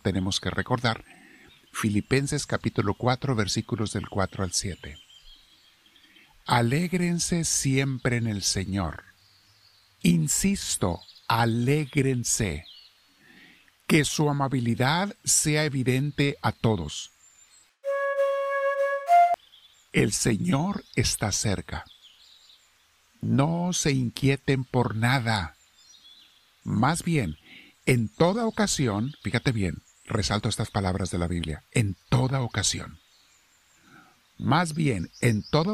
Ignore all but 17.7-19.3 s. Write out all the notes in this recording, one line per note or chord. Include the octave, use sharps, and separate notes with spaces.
C#5
C#5
C#5
F5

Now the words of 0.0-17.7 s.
tenemos que recordar Filipenses capítulo 4 versículos del 4 al 7. Alégrense siempre en el Señor. Insisto, alégrense. Que su amabilidad sea evidente a todos.